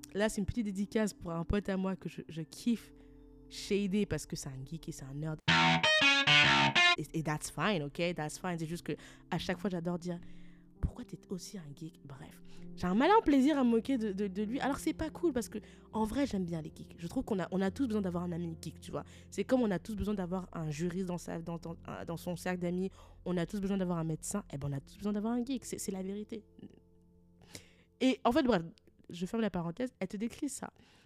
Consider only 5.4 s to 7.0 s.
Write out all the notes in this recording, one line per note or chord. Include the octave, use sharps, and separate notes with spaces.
E2
D#5
C#4
D3
C#2
F4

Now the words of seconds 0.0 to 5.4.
là, c'est une petite dédicace pour un pote à moi que je kiffe shader parce que c'est un geek et c'est un nerd.